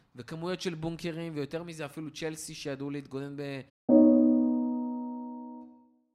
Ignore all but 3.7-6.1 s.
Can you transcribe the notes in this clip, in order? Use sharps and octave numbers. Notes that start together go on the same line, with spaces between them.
B3 D#4 C#5